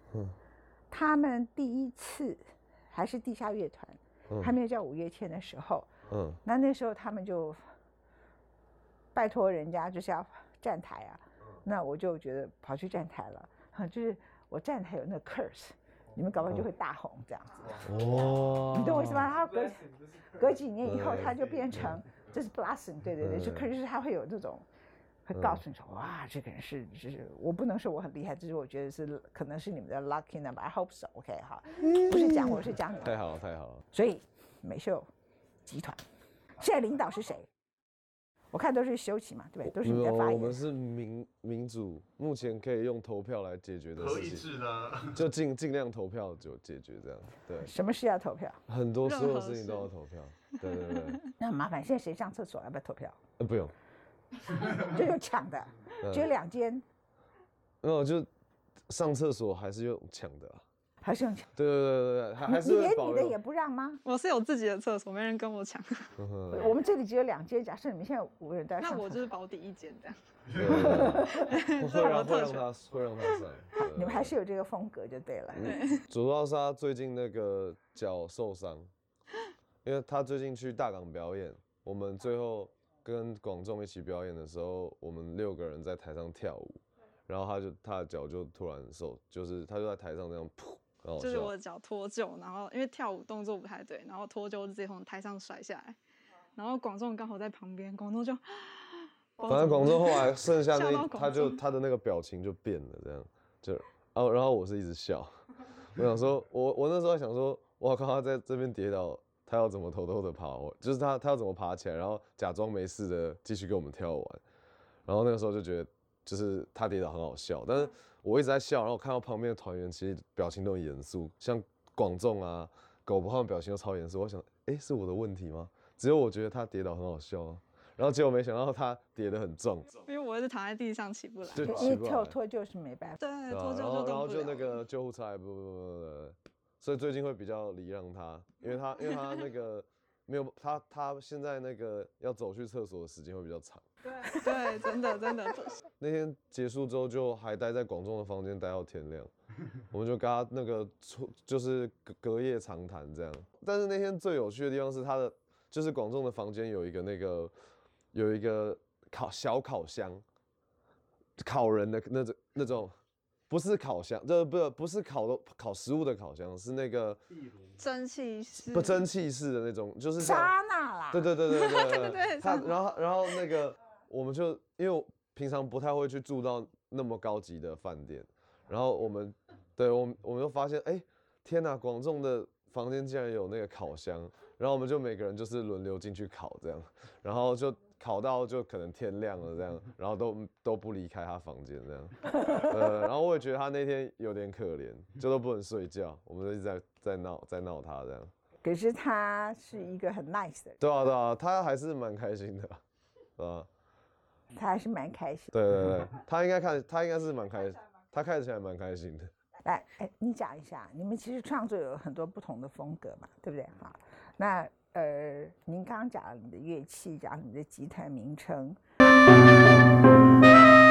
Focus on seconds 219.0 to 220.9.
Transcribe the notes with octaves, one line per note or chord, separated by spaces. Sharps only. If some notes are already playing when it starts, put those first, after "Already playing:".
Already playing: C4 D5
B2
B2
C4
C4 D#5
E5
D#5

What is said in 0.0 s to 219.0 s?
嗯他们第一次还是地下乐团，嗯。还没有叫五月天的时候，嗯。那那时候他们就拜托人家就是要站台啊，那我就觉得跑去站台了，哈， 就是 我站台有那个 curse，你们搞不好就会大红这样子，哦，你懂我意思吗？他隔隔几年以后，对它就变成 这是 blessing，对对对，就对可是他会有这种。会告诉你说，哇，这个人是，是我不能说我很厉害，只是我觉得是可能是你们的 lucky number。I hope so。OK，哈，不是讲我是讲你们。太好了，太好了。所以美秀集团现在领导是谁？我看都是休息嘛，对不对？都是你没有，在发言。我们是民民主，目前可以用投票来解决的事情，制的，就尽尽量投票就解决这样。对，什么事要投票？很多所有事情都要投票。对对对， 那很麻烦，现在谁上厕所要不要投票？呃，不用，就有抢的，嗯只有两间，没有就上厕所还是用抢的啊。还是用抢？对对对对对，还还你是会保留连你的也。不让吗？我是有自己的厕所，没人跟我抢。我们这里只有两间，假设你们现在五个人都在那我就是保底一间这样。对对对 会让会。让他会让他上。你们还是有这个风格就对了。主要是他最近那个脚受伤，因为他最近去大港表演，我们最后跟广仲一起表演的时候，我们六个人在台上跳舞，然后他就他的脚就突然受，就是他就在台上这样噗，然后就是我的脚脱臼，然后因为跳舞动作不太对，然后脱臼直接从台上甩下来，然后广仲刚好在旁边，广仲就，反正广仲后来剩下那， 他就他的那个表情就变了，这样就，然后然后我是一直笑，我想说，我我那时候还想说，我靠，他在这边跌倒，他要怎么偷偷的爬？我就是他他要怎么爬起来，然后假装没事的继续跟我们跳完，然后那个时候就觉得，就是他跌倒很好笑，但是我一直在笑，然后我看到旁边的团员其实表情都很严肃，像广众啊、狗不他们表情都超严肃，我想，哎，是我的问题吗？只有我觉得他跌倒很好笑啊。然后结果没想到他跌得很重， 因为我是躺在地上起不来。就因为起不来脱脱臼是没办法。对，脱臼然后然后就动不了。就那个救护车还不不不不不，所以最近会比较礼让他，因为他 因为他那个没有他他现在那个要走去厕所的时间会比较长。对对，真的真的，那天结束之后就还待在广众的房间待到天亮，我们就跟他那个出就是隔隔夜长谈这样。但是那天最有趣的地方是他的就是广众的房间有一个那个有一个烤小烤箱，烤人的那种那种。不是烤箱，这不不是烤的烤食物的烤箱，是那个蒸汽式，不蒸汽式的那种，就是沙那啦。对对对对对对。他然后然后那个我们就因为平常不太会去住到那么高级的饭店，然后我们对我们我们就发现，哎，天哪，广众的房间竟然有那个烤箱，然后我们就每个人就是轮流进去烤这样，然后就烤到就可能天亮了这样， 然后都都不离开他房间这样，呃，然后我也觉得他那天有点可怜，就都不能睡觉， 我们就一直在在闹在闹他这样。可是他是一个很 nice 的人，对啊，对啊，他还是蛮开心的，啊，他还是蛮开心。对对对，他应该看，他应该是蛮开心，他看起来蛮开心的。来，哎，你讲一下，你们其实创作有很多不同的风格嘛，对不对？好，那呃，您刚刚讲了你的乐器，讲了你的集团名称，